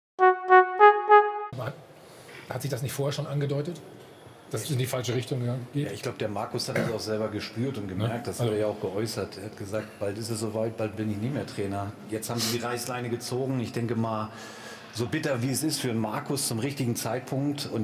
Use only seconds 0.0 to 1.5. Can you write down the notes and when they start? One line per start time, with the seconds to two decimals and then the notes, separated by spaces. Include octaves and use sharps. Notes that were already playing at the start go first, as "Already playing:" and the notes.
0.20 F#4
0.50 F#4
0.80 G#4
1.10 G#4